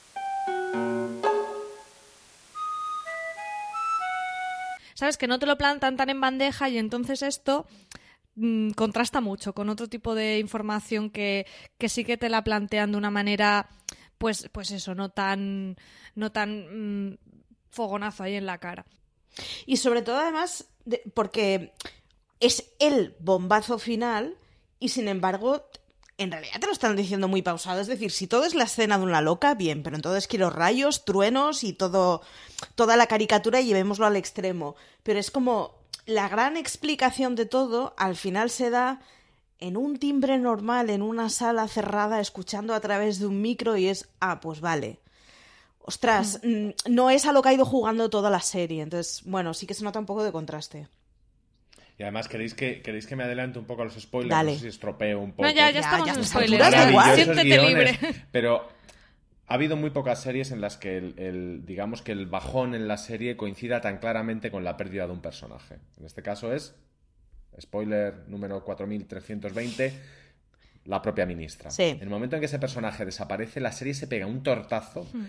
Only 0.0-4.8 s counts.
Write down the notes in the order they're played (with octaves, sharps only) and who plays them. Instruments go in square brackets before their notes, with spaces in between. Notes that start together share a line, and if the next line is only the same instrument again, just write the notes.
[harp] G5
F#4
A#2
[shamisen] G#4 C#5 A5
[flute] D#6
E5
G#5
E6
F#5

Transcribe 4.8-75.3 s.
sabes, que no te lo plantan tan en bandeja y entonces esto mm, contrasta mucho con otro tipo de información que, que sí que te la plantean de una manera, pues, pues eso, no tan, no tan mm, fogonazo ahí en la cara. Y sobre todo, además, porque es el bombazo final y sin embargo en realidad te lo están diciendo muy pausado. Es decir, si todo es la escena de una loca, bien, pero entonces quiero rayos, truenos y todo, toda la caricatura y llevémoslo al extremo. Pero es como la gran explicación de todo al final se da en un timbre normal, en una sala cerrada, escuchando a través de un micro y es, ah, pues vale ostras, mm, no es a lo que ha ido jugando toda la serie. Entonces, bueno, sí que se nota un poco de contraste. Y además, ¿queréis que, ¿queréis que me adelante un poco a los spoilers? No sé si estropeo un poco. No, ya, ya estamos en spoilers. Siéntete libre. Pero ha habido muy pocas series en las que el, digamos que el bajón en la serie coincida tan claramente con la pérdida de un personaje. En este caso es, spoiler número 4320 la propia ministra. En el momento en que ese personaje desaparece, la serie se pega un tortazo